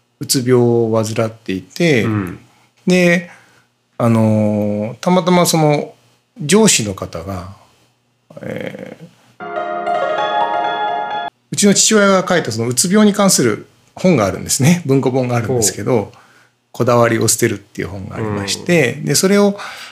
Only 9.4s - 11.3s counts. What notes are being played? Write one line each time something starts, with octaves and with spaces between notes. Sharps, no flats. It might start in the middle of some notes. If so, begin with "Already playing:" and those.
Already playing: G#2 F3 F5
D#5
F5
D#5
C#5
D#5
G#5
A#5
F5
G#5
F5
G#5